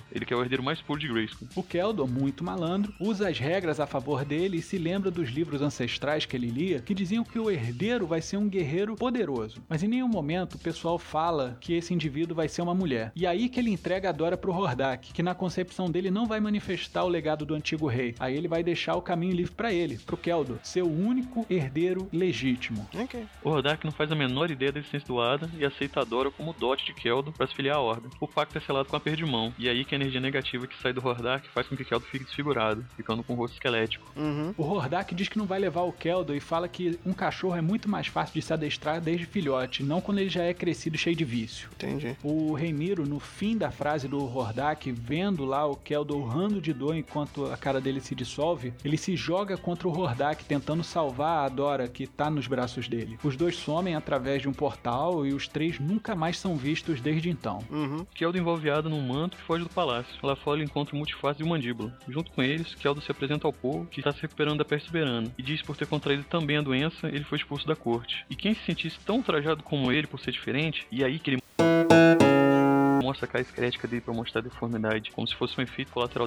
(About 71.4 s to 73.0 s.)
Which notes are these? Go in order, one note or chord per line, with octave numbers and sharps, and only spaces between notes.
E3
E3
C#3